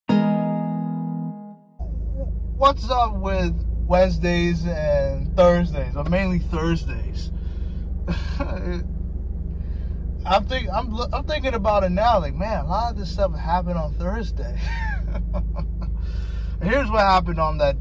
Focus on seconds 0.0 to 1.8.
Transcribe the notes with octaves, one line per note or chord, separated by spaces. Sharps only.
E3 G#3 B3 A#4 D#5 A#5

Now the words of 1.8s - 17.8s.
What's up with Wednesdays and Thursdays, or mainly Thursdays? I'm think I'm I'm thinking about it now. Like, man, a lot of this stuff happened on Thursday. Here's what happened on that